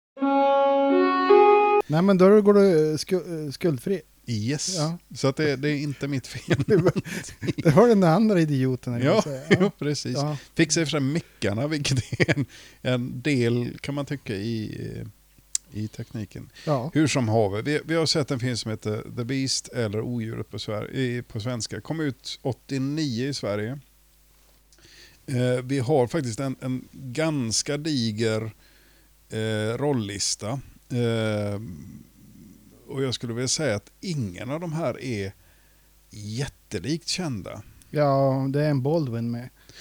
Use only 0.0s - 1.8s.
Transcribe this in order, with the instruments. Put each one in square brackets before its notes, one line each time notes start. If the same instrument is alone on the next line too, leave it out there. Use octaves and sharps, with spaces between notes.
[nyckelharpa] C#4
F#4
G#4